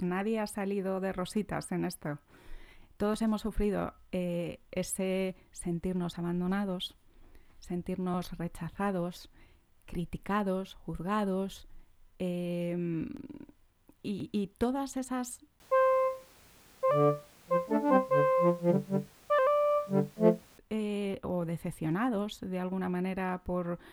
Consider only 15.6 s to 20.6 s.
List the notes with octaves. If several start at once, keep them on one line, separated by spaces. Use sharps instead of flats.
C5
C5
D3 D5
F3 C5
A3 D4 A4
D4
G3 C4 C5
D3 C5
F3
F3
D3 G3
D3 G3
D5
C5
D5
D3 G3
F3 A3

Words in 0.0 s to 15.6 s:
Nadie ha salido de rositas en esto. Todos hemos sufrido eh, ese sentirnos abandonados, sentirnos rechazados, criticados, juzgados, em, y, todas esas